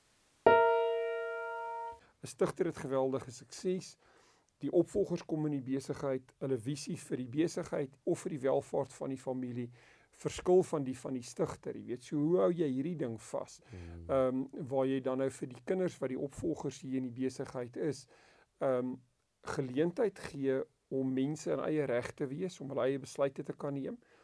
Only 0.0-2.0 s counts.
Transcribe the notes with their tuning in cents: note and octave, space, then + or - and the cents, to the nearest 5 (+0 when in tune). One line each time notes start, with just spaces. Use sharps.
A#4 -10 E5 +0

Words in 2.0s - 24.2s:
'n Stigter het geweldige sukses. Die opvolgers kom in die besigheid, hulle visie vir die besigheid of vir die welvaart van die familie verskil van die van die stigter, jy weet. So hoe hou jy hierdie ding vas? Hmm. Ehm um, waar jy dan nou vir die kinders wat die opvolgers hier in die besigheid is, ehm um, geleentheid gee om mense in eie reg te wees, om hulle eie besluite te kan neem,